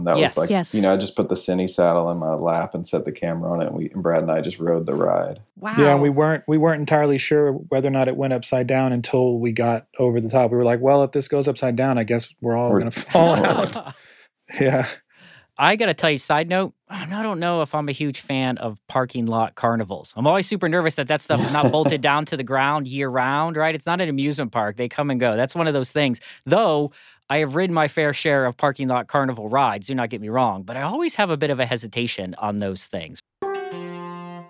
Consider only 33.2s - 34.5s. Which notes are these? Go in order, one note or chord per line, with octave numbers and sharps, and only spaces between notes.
G4
F#4
F3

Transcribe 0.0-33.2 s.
That Yes. was like Yes. you know I just put the Cinesaddle in my lap and set the camera on it, and we and Brad and I just rode the ride. Wow. Yeah, and we weren't we weren't entirely sure whether or not it went upside down until we got over the top. We were like, well, if this goes upside down, I guess we're all We're- going to fall out. Yeah. I gotta tell you, side note, I don't know if I'm a huge fan of parking lot carnivals. I'm always super nervous that that stuff is not bolted down to the ground year round, right? It's not an amusement park. They come and go. That's one of those things. Though I have ridden my fair share of parking lot carnival rides, do not get me wrong, but I always have a bit of a hesitation on those things.